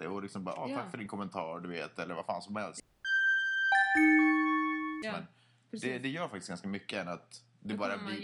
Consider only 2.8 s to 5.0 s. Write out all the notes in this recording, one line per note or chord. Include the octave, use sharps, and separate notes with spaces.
G6
G5 A6
D#4 A6 C#7
C#6